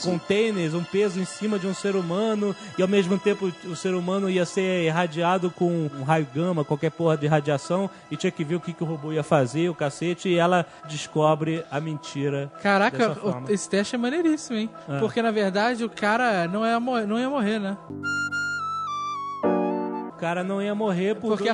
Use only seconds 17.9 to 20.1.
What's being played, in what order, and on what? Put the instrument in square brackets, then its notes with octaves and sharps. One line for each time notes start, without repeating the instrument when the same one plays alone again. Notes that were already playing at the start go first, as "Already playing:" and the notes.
Already playing: [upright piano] G2 D3 G3 B3
[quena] F6
F6
E6
D6
C#6
[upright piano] F#3 A#3 D4 [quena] G#5
[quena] A5
A5